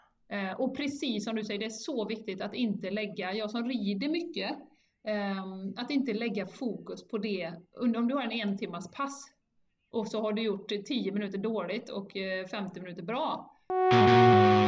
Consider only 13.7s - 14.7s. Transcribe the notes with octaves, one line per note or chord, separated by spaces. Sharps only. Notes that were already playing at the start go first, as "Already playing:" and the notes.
Already playing: F#4
A#2
G#2
A#2
G#2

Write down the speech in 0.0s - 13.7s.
Eh, och precis som du säger, det är så viktigt att inte lägga, jag som rider mycket, Ehm, att inte lägga fokus på det, om du har en en timmars pass och så har du gjort 10 minuter dåligt och eh, 50 minuter bra,